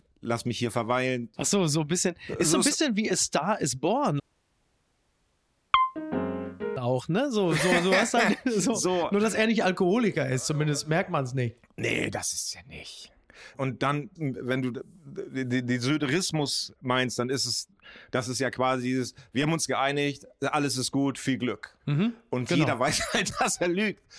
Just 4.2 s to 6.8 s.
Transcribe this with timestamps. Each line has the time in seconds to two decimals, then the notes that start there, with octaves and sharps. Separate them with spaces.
5.74 C6
5.96 D#4
6.12 F#2 G#3 C4
6.60 G#3 A#4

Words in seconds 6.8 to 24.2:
auch, ne? So, so, so was halt, so, So. Nur, dass er nicht Alkoholiker ist, zumindest merkt man es nicht. Nee, das ist ja nicht. Und dann, wenn du den Söderismus meinst, dann ist es, das ist ja quasi dieses, wir haben uns geeinigt, alles ist gut, viel Glück. Und genau. jeder weiß halt, dass er lügt.